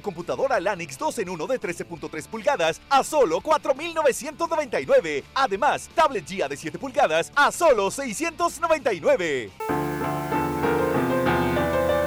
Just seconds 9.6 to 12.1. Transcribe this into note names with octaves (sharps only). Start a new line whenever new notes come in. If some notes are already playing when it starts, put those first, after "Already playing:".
Already playing: A4
D2 D3 F3
D2 D3 F3 A4
E2 D3 F3 A4
E2 D3 F3 A#4
C5
E2 C3 F3
C5
E2 C3 F3
E2 E3 D5
C5
D5